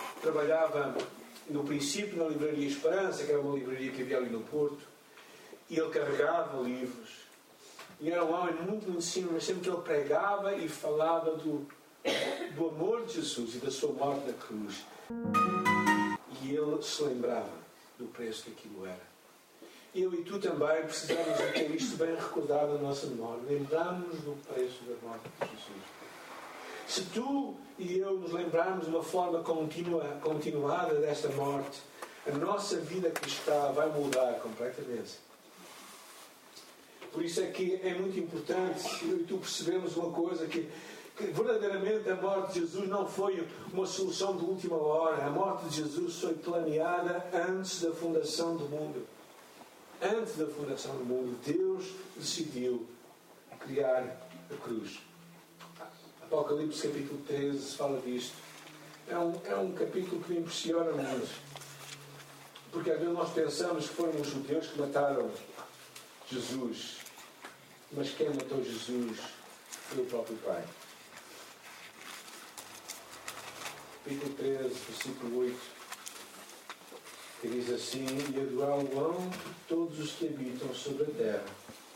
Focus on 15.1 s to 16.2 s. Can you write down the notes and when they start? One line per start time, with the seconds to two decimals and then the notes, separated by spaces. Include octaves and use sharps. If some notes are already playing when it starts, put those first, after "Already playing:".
Already playing: A#3
15.24 G#2
15.34 D#6
15.45 F#3
15.65 G#2 B5
15.86 D#4 A#5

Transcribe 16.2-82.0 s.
e ele se lembrava do preço que aquilo era. Eu e tu também precisamos de ter isto bem recordado na nossa memória. Lembrarmos do preço da morte de Jesus. Se tu e eu nos lembrarmos de uma forma continua, continuada desta morte, a nossa vida cristã vai mudar completamente. Por isso é que é muito importante eu e tu percebemos uma coisa que, que verdadeiramente a morte de Jesus não foi uma solução de última hora. A morte de Jesus foi planeada antes da fundação do mundo. Antes da fundação do mundo, Deus decidiu criar a cruz. Apocalipse capítulo 13 fala disto. É um, é um capítulo que me impressiona muito. Porque às vezes nós pensamos que foram os judeus que mataram Jesus. Mas quem matou Jesus foi o próprio Pai. Capítulo 13, versículo 8. que diz assim: E adorar-o todos os que habitam sobre a terra,